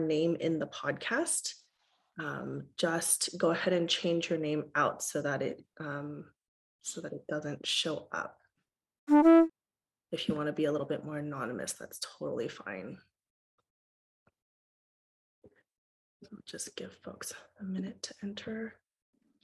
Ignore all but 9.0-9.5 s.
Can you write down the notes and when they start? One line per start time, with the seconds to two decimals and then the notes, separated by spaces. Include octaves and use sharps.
9.09 D4
9.23 E4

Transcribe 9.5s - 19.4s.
If you want to be a little bit more anonymous, that's totally fine. I'll just give folks a minute to enter.